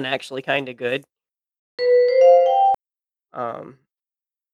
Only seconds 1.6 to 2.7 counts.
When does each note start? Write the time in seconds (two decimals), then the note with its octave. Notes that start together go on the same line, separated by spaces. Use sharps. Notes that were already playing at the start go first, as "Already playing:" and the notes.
1.79 B4
2.08 C5
2.21 F5
2.46 G5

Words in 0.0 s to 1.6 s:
and actually kind of good